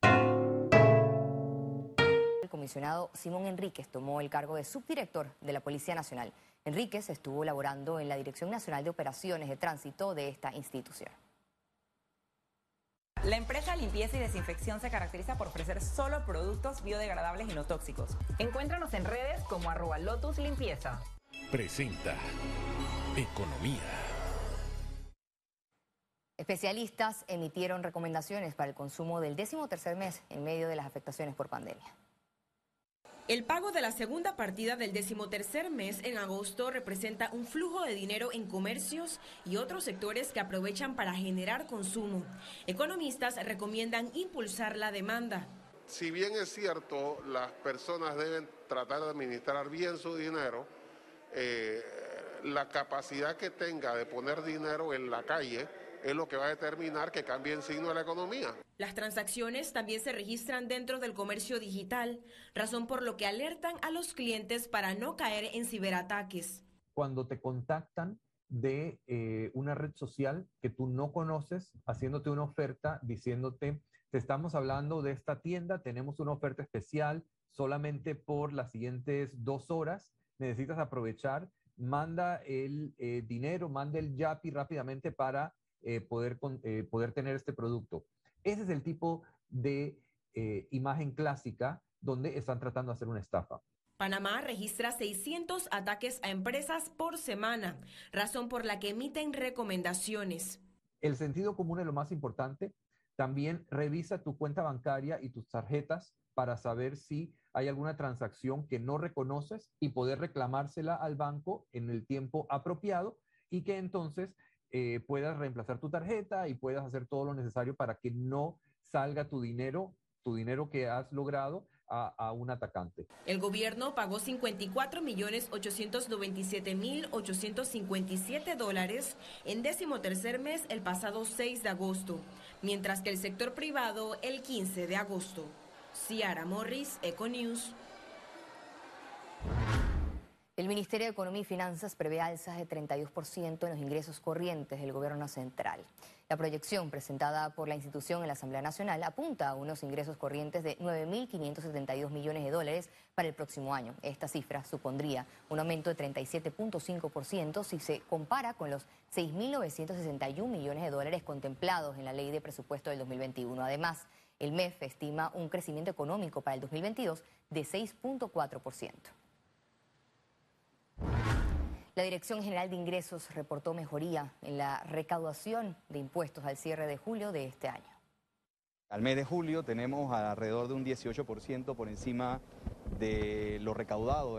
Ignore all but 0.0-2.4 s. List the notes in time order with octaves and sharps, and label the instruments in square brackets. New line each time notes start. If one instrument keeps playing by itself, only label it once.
[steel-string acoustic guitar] A2 D3 C4 [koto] F4 F#4
[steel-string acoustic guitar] A#2 C#3 A3 [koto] E4
[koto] A#4